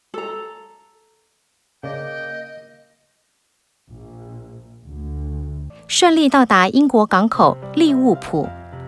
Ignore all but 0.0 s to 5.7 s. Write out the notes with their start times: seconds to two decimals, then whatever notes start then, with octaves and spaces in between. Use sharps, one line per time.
0.14 A4 A#5
1.83 C#3 A#3 D5 D#5 G5
3.89 A#1
4.85 D2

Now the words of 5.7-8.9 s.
顺利到达英国港口利物浦。